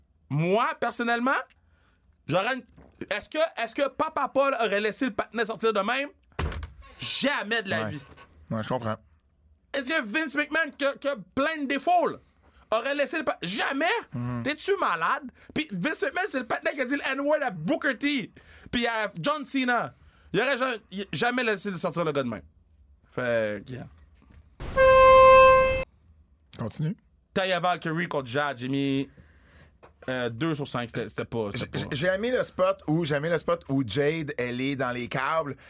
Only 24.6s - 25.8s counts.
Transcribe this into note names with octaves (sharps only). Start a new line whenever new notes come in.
C5